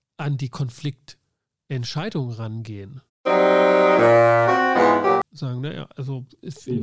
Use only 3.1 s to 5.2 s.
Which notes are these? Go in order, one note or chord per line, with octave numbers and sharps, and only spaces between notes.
F#3 G3 C4 D#4
A#2
C4 F#4
E2 G#2 F3 G#3 B3
A#2 F#3 G4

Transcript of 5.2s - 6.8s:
Sagen, naja, also für, mhm.